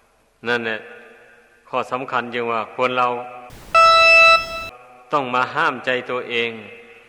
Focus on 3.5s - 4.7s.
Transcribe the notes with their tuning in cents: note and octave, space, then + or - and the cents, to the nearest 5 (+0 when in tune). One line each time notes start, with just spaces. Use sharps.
E5 +0 E6 +0